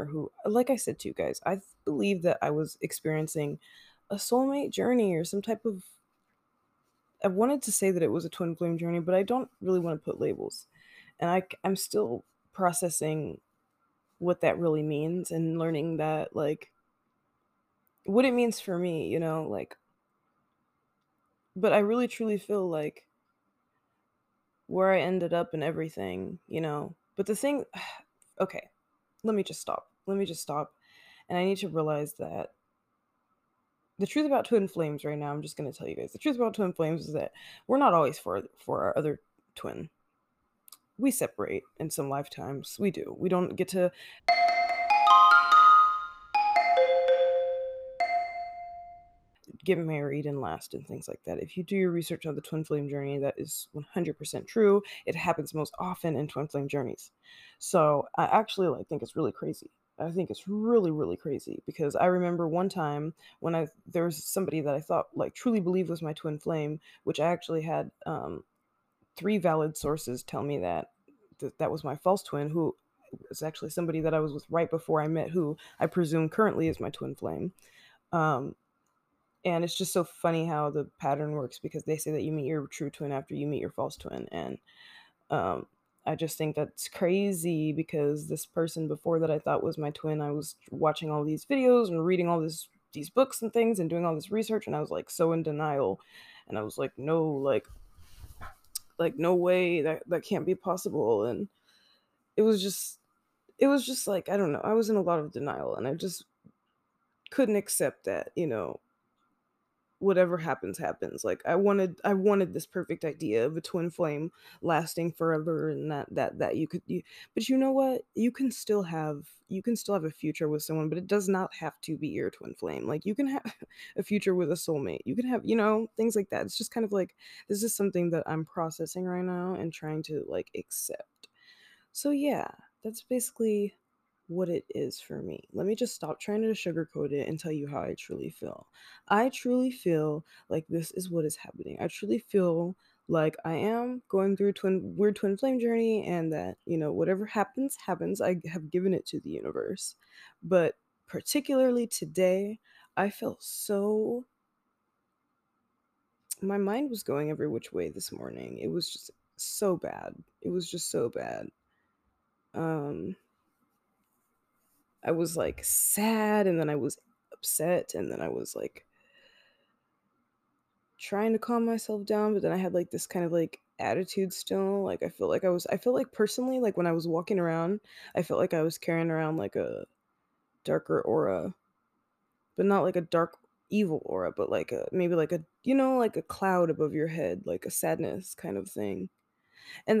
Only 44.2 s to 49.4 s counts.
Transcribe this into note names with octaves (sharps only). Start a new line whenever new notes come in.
F5
F5
F5
G#5
D#6
C6
F6
D#6
G#5
F5
C5
C5
F5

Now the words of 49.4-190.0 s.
get married and last and things like that. If you do your research on the twin flame journey, that is 100% true. It happens most often in twin flame journeys. So I actually like think it's really crazy. I think it's really really crazy because I remember one time when I there was somebody that I thought like truly believed was my twin flame, which I actually had um, three valid sources tell me that that, that was my false twin who was actually somebody that I was with right before I met, who I presume currently is my twin flame. Um, and it's just so funny how the pattern works because they say that you meet your true twin after you meet your false twin, and um, I just think that's crazy because this person before that I thought was my twin, I was watching all these videos and reading all this these books and things and doing all this research, and I was like so in denial, and I was like, no, like, like no way that that can't be possible, and it was just it was just like I don't know. I was in a lot of denial and I just couldn't accept that, you know, whatever happens happens. Like I wanted I wanted this perfect idea of a twin flame lasting forever and that that that you could you, but you know what? You can still have you can still have a future with someone, but it does not have to be your twin flame. Like you can have a future with a soulmate. You can have, you know, things like that. It's just kind of like this is something that I'm processing right now and trying to like accept. So yeah, that's basically what it is for me. Let me just stop trying to sugarcoat it and tell you how I truly feel. I truly feel like this is what is happening. I truly feel like I am going through a twin weird twin flame journey and that, you know, whatever happens happens. I have given it to the universe. But particularly today, I felt so my mind was going every which way this morning. It was just so bad. It was just so bad um I was like sad and then I was upset and then I was like trying to calm myself down, but then I had like this kind of like attitude still. Like I feel like I was I feel like personally like when I was walking around, I felt like I was carrying around like a darker aura. But not like a dark evil aura, but like a maybe like a you know like a cloud above your head, like a sadness kind of thing. And